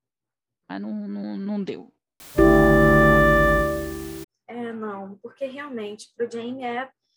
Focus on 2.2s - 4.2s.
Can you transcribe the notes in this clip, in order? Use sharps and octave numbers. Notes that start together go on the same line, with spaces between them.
G#1 D2 E4 G4 D5